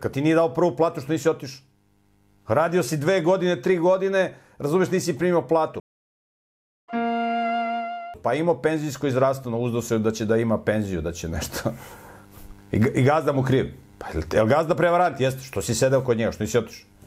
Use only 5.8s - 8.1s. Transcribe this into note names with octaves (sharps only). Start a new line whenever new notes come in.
A#3 F5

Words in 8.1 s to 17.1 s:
Pa imao penzijsko i zdravstveno, uzdao se da će da ima penziju, da će nešto. I, i gazda mu kriv. Pa je li gazda prevarant? Jeste, što si sedeo kod njega, što nisi otišao?